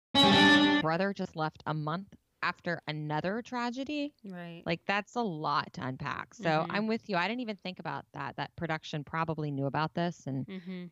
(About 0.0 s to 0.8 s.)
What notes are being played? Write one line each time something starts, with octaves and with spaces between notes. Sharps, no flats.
C#4
G3
D4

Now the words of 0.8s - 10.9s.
brother just left a month after another tragedy. right Like that's a lot to unpack. So Mhm. I'm with you. I didn't even think about that. That production probably knew about this and Mhm.